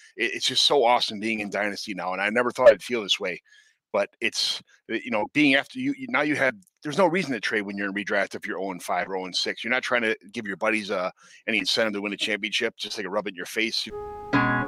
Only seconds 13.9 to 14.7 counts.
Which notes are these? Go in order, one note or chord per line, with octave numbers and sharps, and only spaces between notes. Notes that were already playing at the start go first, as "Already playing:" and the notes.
Already playing: G#4
B2 G#3 C#4